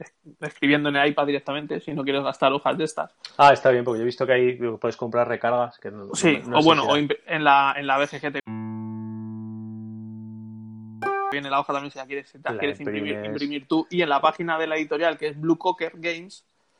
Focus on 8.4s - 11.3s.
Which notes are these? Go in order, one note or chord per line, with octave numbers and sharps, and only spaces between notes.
A2
G4 G5